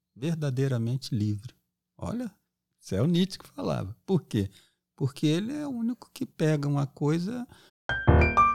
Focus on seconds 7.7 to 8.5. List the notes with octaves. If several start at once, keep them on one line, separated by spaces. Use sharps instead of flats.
G6
D#1
D7
D6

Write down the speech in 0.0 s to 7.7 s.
verdadeiramente livre. Olha, isso é o Nietzsche que falava. Por quê? Porque ele é o único que pega uma coisa